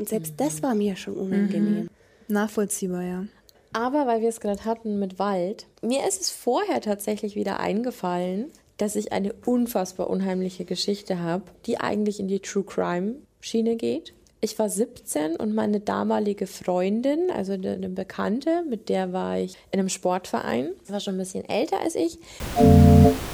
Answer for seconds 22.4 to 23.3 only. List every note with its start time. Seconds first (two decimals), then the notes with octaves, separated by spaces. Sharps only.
22.58 F2 D3 G3 A#3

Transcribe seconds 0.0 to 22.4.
Und selbst das war mir schon unangenehm. Nachvollziehbar, ja. Aber weil wir es gerade hatten mit Wald, mir ist es vorher tatsächlich wieder eingefallen, dass ich eine unfassbar unheimliche Geschichte habe, die eigentlich in die True Crime Schiene geht. Ich war 17 und meine damalige Freundin, also eine Bekannte, mit der war ich in einem Sportverein, war schon ein bisschen älter als ich,